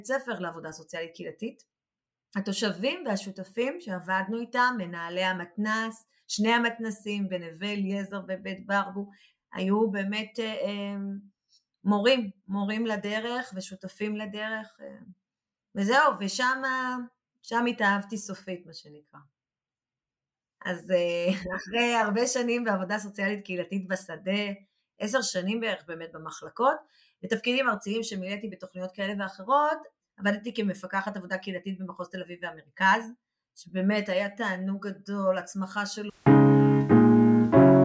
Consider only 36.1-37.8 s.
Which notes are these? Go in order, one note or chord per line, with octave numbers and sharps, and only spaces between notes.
C#3 G#3 D#4
A#2 G#3 D#4
C#3 F#3 C#4 E4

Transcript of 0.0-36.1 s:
ספר לעבודה סוציאלית קהילתית. התושבים והשותפים שעבדנו איתם, מנהלי המתנ"ס, שני המתנסים בנווה אליעזר ובית ברבו היו באמת אה, אה, מורים, מורים לדרך ושותפים לדרך אה, וזהו, ושם שם התאהבתי סופית מה שנקרא. אז אחרי הרבה שנים בעבודה סוציאלית קהילתית בשדה, עשר שנים בערך באמת במחלקות, בתפקידים ארציים שמילאתי בתוכניות כאלה ואחרות, עבדתי כמפקחת עבודה קהילתית במחוז תל אביב והמרכז, שבאמת היה תענוג גדול, הצמחה של